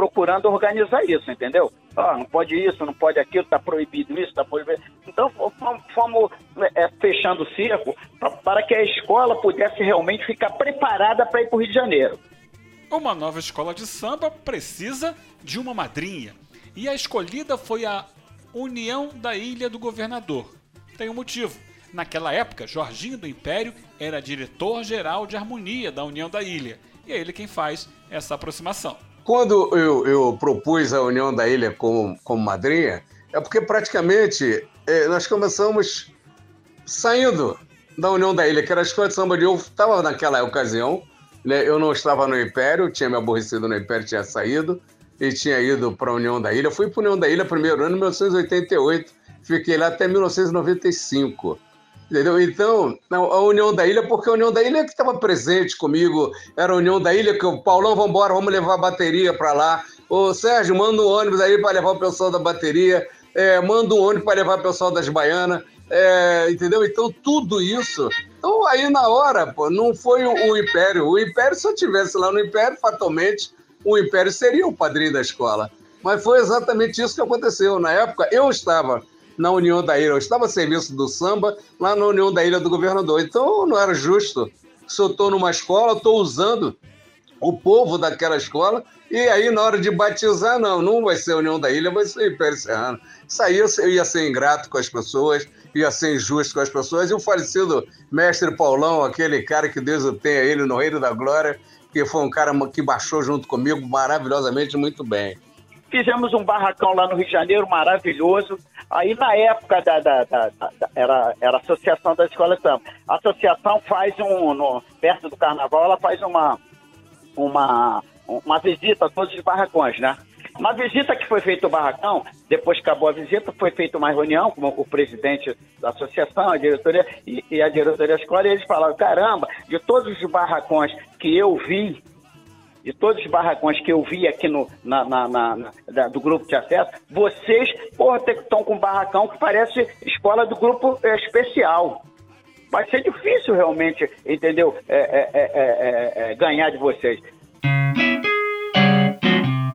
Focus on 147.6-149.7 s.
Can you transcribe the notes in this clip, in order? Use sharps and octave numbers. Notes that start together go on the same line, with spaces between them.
C#3
B3 C#4 E4 E5
G#4
C#3 G3 G#4 C#5 D5 F#5
F3 F#3 G#3 B3 C#4 F#4
C3